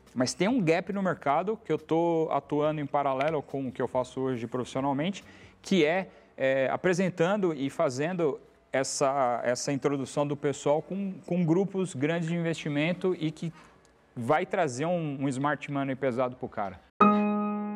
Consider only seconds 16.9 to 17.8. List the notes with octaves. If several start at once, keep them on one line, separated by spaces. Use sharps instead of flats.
G#3 D#6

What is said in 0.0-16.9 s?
Mas tem um gap no mercado que eu estou atuando em paralelo com o que eu faço hoje profissionalmente, que é, é apresentando e fazendo essa, essa introdução do pessoal com, com grupos grandes de investimento e que vai trazer um, um smart money pesado para o cara.